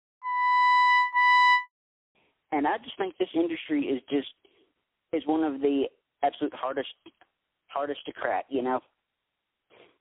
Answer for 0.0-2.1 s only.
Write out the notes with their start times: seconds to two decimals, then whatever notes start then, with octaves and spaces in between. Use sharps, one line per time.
0.24 B5
1.15 B5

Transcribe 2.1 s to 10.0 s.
and I just think this industry is just is one of the absolute hardest hardest to crack. You know.